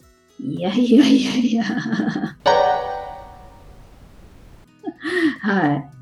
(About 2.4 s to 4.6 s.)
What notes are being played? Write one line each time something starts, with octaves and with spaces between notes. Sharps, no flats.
B4 C#5 D5 F#5 G5 A#5